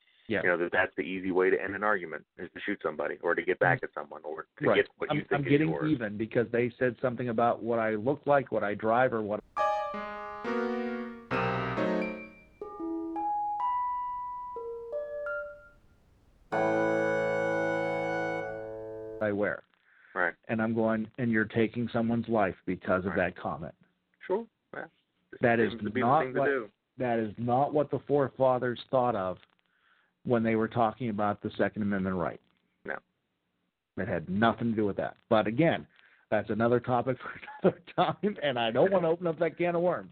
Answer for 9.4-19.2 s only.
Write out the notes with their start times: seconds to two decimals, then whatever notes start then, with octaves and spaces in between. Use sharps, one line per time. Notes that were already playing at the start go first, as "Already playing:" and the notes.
9.57 D5 D#5 G#5 D6
9.94 G#3
10.44 A#3 B3 F#4 A#4
11.31 B1 C3 C4 A#4 D#7 E7
11.77 F#3 A3 D#4 C5 C#5
12.02 D7
12.62 G#4
12.80 E4
13.16 G#5
13.60 B5
14.56 A#4
14.93 D5
15.26 F6
16.52 A2 E3 F#5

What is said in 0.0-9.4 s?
Yeah. You know that that's the easy way to end an argument is to shoot somebody or to get back at someone or to right get what you I'm, think I'm is getting yours. even because they said something about what I look like what I drive or what